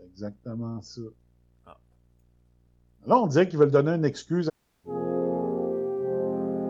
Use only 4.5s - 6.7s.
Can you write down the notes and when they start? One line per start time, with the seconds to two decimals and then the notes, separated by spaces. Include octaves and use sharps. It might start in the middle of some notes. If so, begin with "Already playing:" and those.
4.86 F2 C3 F3 A#3 G#4
5.42 G4
5.99 F2 C3 F3 G#3 C4